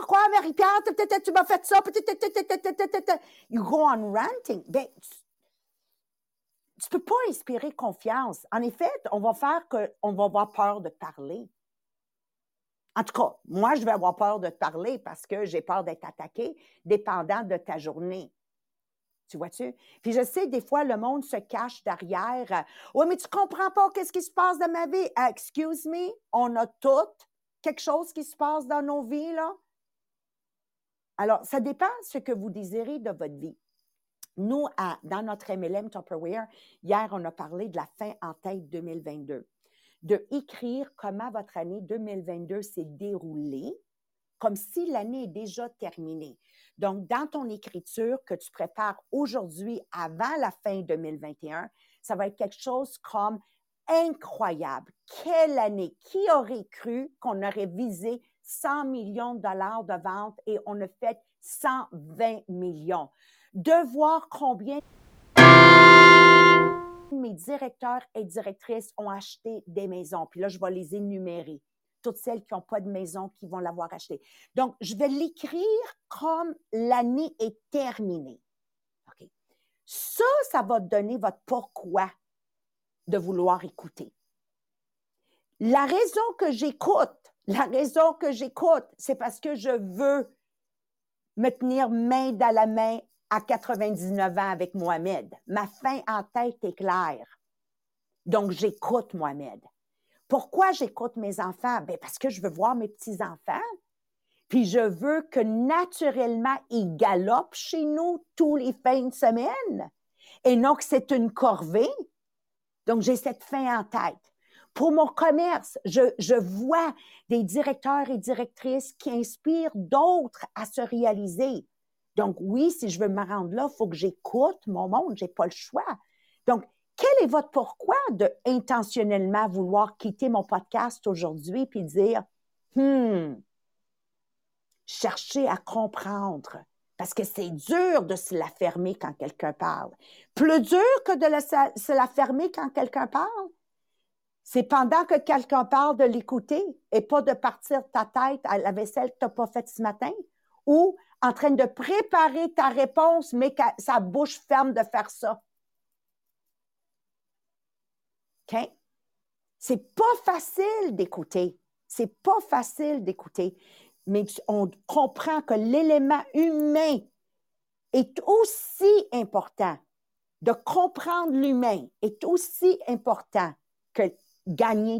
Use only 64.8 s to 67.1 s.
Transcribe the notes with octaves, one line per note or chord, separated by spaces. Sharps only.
C3 E3 F4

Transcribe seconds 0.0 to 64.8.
croire, Marie-Pierre, tu m'as fait ça, you go on ranting. Ben, tu, peux pas inspirer confiance. En effet, on va faire que, on va avoir peur de parler. En tout cas, moi, je vais avoir peur de parler parce que j'ai peur d'être attaqué, dépendant de ta journée. Tu vois-tu? Puis je sais, des fois, le monde se cache derrière. Euh, oui, mais tu comprends pas qu'est-ce qui se passe dans ma vie. Euh, excuse me, on a tout quelque chose qui se passe dans nos vies, là? Alors, ça dépend ce que vous désirez de votre vie. Nous, dans notre MLM Tupperware, hier, on a parlé de la fin en tête 2022. De écrire comment votre année 2022 s'est déroulée, comme si l'année est déjà terminée. Donc, dans ton écriture que tu prépares aujourd'hui avant la fin 2021, ça va être quelque chose comme incroyable. Quelle année! Qui aurait cru qu'on aurait visé 100 millions de dollars de vente et on a fait 120 millions? De voir combien